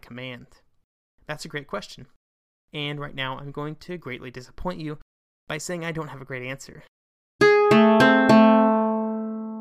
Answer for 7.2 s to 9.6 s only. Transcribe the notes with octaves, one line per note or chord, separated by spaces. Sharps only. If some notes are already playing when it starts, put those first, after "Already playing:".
G#4
A3
C4
A3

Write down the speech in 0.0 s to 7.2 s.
Command? That's a great question. And right now, I'm going to greatly disappoint you by saying I don't have a great answer.